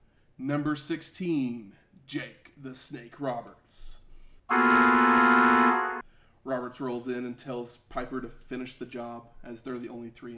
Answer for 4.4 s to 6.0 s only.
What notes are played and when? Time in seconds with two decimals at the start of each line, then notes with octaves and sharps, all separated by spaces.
4.50 A#3 B3 F4 F#4 G#4 A4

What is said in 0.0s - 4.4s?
Number 16, Jake the Snake Roberts.